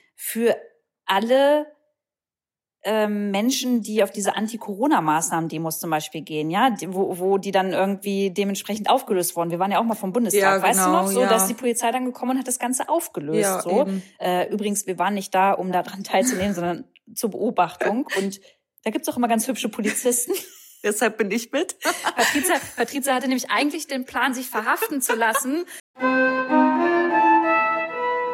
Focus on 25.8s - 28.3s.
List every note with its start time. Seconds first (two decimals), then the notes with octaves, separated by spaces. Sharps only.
25.98 C4 C5
26.48 C4 D#4
26.78 F4 D5
27.11 E4 A5
27.44 E5
27.92 B4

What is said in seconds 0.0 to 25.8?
für alle ähm, Menschen, die auf diese Anti-Corona-Maßnahmen-Demos zum Beispiel gehen, ja, wo, wo die dann irgendwie dementsprechend aufgelöst wurden. Wir waren ja auch mal vom Bundestag, ja, genau, weißt du noch, so, ja. dass die Polizei dann gekommen und hat das Ganze aufgelöst. Ja, so. Äh, übrigens, wir waren nicht da, um daran teilzunehmen, sondern zur Beobachtung. Und da gibt's auch immer ganz hübsche Polizisten. Deshalb bin ich mit. Patrizia, Patrizia hatte nämlich eigentlich den Plan, sich verhaften zu lassen